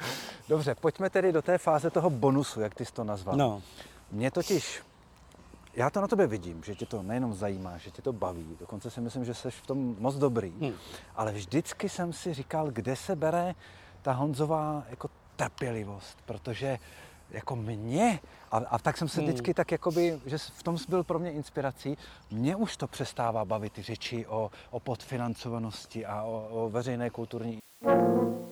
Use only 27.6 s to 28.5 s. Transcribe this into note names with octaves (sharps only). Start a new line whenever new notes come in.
A2 F3 A#3 C#4
B3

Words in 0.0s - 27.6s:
Dobře, pojďme tedy do té fáze toho bonusu, jak ty jsi to nazval. No, Mě totiž, já to na tebe vidím, že tě to nejenom zajímá, že tě to baví, dokonce si myslím, že jsi v tom moc dobrý, Hmm. ale vždycky jsem si říkal, kde se bere ta Honzová jako trpělivost, protože jako mě, a, a tak jsem se Hmm. vždycky tak jakoby, že v tom byl pro mě inspirací, mě už to přestává bavit ty řeči o, o podfinancovanosti a o, o veřejné kulturní